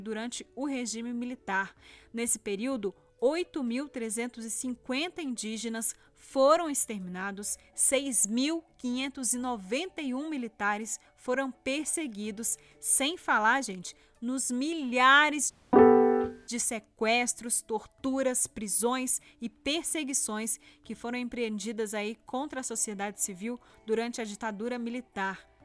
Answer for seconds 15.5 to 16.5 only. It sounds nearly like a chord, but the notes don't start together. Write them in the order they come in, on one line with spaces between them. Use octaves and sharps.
B3 G4 A4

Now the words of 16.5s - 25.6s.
de sequestros, torturas, prisões e perseguições que foram empreendidas aí contra a sociedade civil durante a ditadura militar.